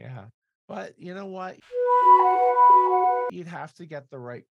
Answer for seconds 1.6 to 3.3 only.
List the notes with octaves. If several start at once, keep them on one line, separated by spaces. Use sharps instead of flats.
B4
B5
F#4
F#5
B4
B5
F#4
F#5
B4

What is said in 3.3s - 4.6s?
You'd have to get the right.